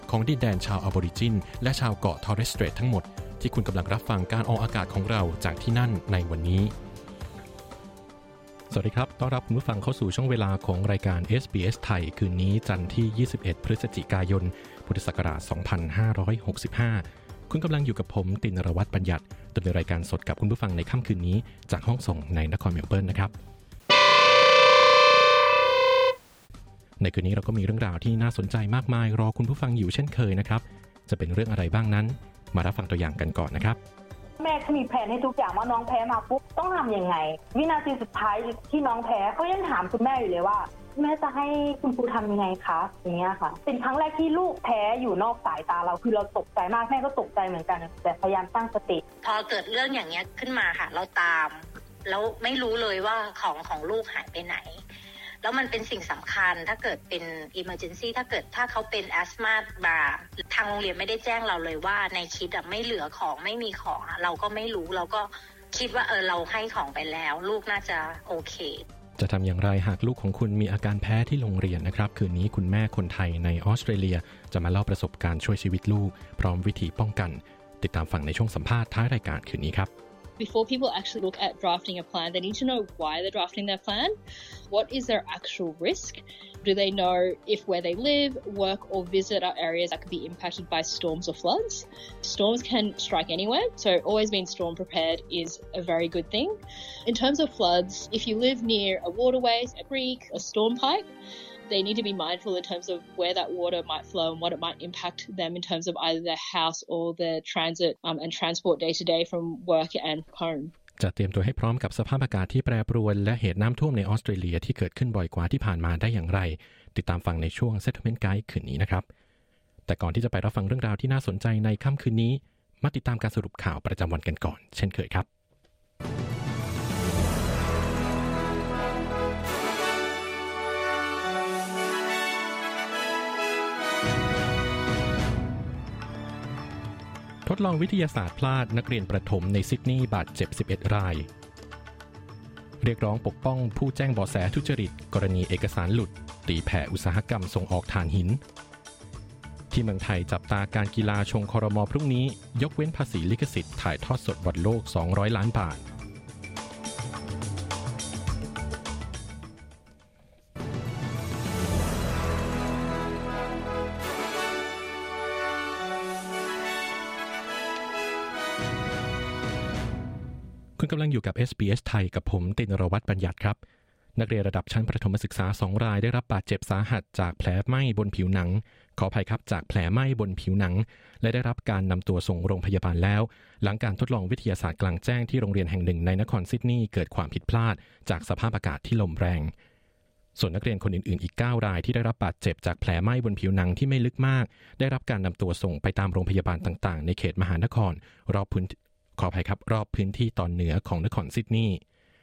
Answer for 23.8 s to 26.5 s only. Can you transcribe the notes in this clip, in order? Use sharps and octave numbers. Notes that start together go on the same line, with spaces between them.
B4 C5 D5